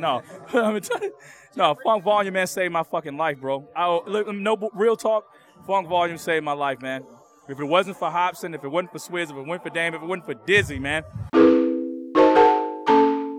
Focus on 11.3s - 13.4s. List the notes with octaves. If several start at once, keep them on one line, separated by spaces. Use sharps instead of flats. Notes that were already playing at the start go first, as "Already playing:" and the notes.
C4 E4 G#4 A#4 B4
D#4 F#4 A#4 C5 D#5 A5
G#4 A#4 F#5 A5
A#3 C#4 A4 A5 A#5 D6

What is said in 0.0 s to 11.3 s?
No, I'm tell you- no, Funk Volume man saved my fucking life, bro. I no real talk. Funk Volume saved my life, man. If it wasn't for Hopsin, if it wasn't for Swizz, if it wasn't for Dame, if it wasn't for Dizzy, man,